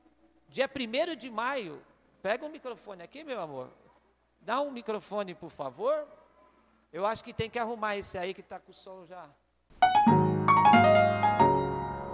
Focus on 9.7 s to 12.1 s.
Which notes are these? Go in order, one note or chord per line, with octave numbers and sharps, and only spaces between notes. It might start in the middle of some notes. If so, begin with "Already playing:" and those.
F#5
G#5
G#2 D#3 F#3 A#5
C#6
A#5
G#5
G#2 F#3 F5
D#5
F5
G#5
C#2 C#3 F#3 A#5